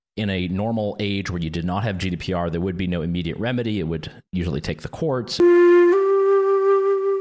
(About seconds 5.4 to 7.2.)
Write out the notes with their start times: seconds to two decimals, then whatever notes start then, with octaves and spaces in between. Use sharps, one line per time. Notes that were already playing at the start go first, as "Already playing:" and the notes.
Already playing: F4
5.93 G4